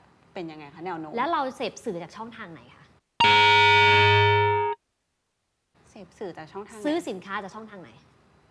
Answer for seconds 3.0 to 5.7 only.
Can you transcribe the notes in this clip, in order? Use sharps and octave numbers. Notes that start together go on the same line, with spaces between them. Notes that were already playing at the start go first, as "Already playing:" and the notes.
G#4 A#5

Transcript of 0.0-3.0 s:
เป็นยังไงคะแนวโน้มแล้วเราเสพสื่อจากช่องทางไหนคะ